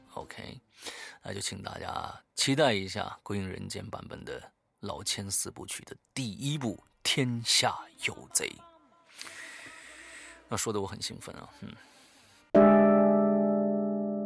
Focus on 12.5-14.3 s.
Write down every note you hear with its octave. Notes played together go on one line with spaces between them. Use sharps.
G#3 D4 G4 G#4 D5 E5